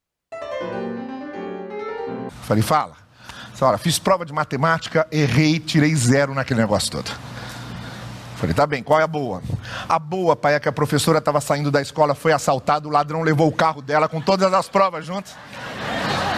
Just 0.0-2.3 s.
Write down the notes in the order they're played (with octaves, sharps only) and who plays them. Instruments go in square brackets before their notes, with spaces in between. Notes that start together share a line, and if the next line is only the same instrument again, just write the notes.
[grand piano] E5
D5
C5
[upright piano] A#2 F#3 A#3 [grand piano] B4
[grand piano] G4
C4
C4
D4
[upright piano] F#3 A3 C#4 [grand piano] G4
[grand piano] G#4
A4
A#4
G4
[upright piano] B2 F#3 A3 C4